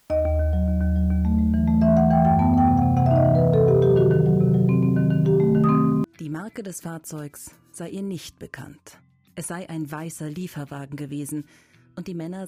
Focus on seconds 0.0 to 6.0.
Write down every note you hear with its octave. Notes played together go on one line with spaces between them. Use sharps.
D#2 D#5
D#2
D#2
F#3
D#2
D#2
F#3
D#2
A3
A3
E3
A3
E3 E5
E3 F#5
E3 G5
F#2 G5
B3 A5
B3 G5
C3
F#5
C3
C3 F#5
E5
D#4 D#5
E3
B4
E3
C3 A4
C3 G4
F#3 G4
D#3 F#4
D#3
F#3
C3
F#3
C4
C4
D#3
D#3
D#3 G4
A3
D#3
D#6
C4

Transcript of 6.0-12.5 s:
Die Marke des Fahrzeugs sei ihr nicht bekannt. Es sei ein weißer Lieferwagen gewesen und die Männer